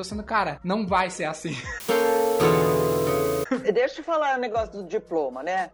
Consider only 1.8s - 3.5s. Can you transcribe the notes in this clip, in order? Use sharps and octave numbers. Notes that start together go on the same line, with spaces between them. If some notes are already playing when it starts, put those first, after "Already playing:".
A#3 C#4 A4 F5 G5 C6
E2 B2 D3 B3 F4 G#4
C#3